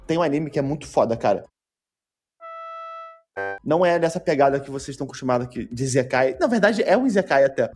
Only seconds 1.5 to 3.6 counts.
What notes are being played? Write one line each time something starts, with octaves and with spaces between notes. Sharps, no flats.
E5
G2 G5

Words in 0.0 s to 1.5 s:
Tem um anime que é muito foda, cara.